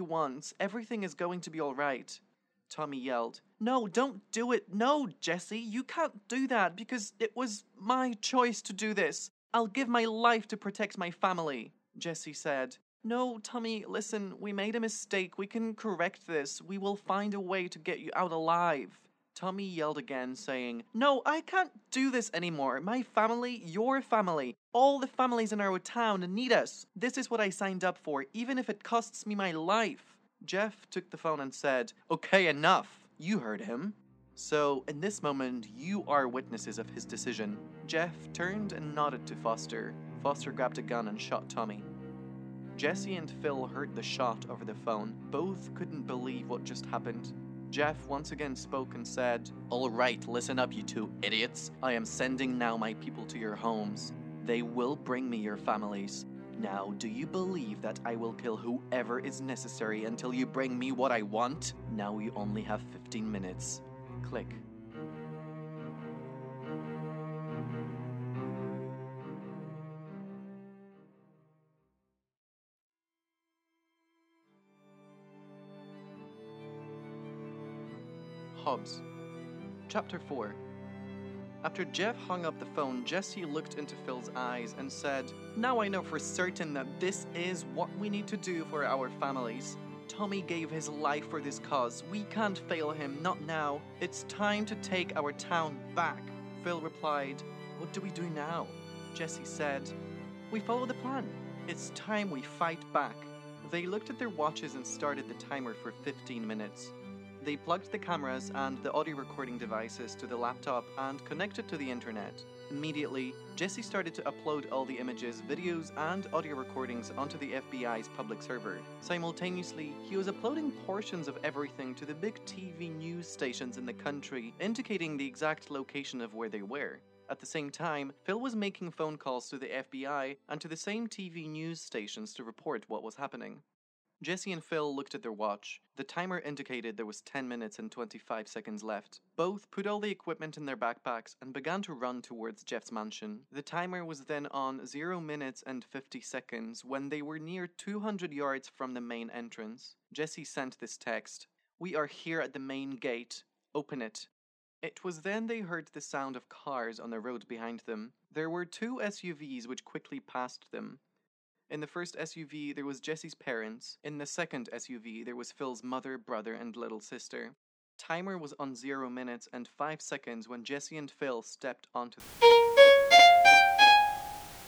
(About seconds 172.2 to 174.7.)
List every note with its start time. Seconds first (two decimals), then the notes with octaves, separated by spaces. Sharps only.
172.42 A#4
172.77 C#5
173.11 F5
173.45 G5
173.79 G#5